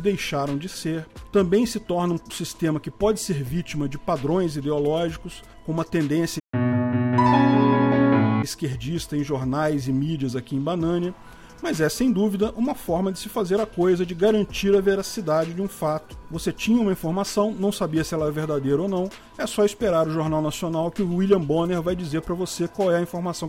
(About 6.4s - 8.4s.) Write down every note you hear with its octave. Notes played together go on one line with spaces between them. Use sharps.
B2
B2
B2
B2
B5
A5
C#4 G#5
G#3
C#4
C#4
A2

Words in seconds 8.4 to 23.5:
esquerdista em jornais e mídias aqui em Banânia mas é sem dúvida uma forma de se fazer a coisa de garantir a veracidade de um fato. Você tinha uma informação, não sabia se ela é verdadeira ou não, é só esperar o Jornal Nacional que o William Bonner vai dizer para você qual é a informação